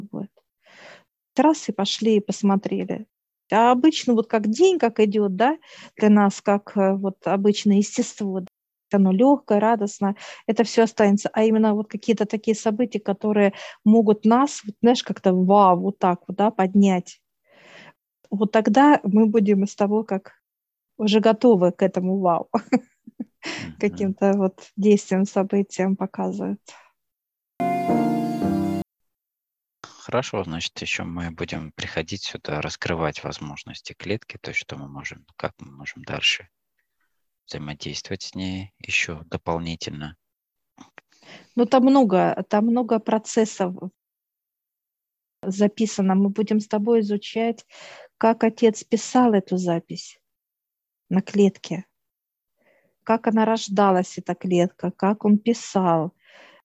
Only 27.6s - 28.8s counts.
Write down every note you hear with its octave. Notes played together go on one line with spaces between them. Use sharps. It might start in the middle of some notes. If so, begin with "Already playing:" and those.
Already playing: C#3 F#3 B3 F4
D3 F3 A#3 D#4
G2 E3 G3